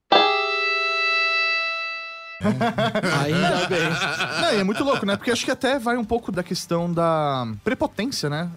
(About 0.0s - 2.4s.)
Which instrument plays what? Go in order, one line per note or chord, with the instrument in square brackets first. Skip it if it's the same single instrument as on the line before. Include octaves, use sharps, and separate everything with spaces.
[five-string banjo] G4 G#4 [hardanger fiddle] E5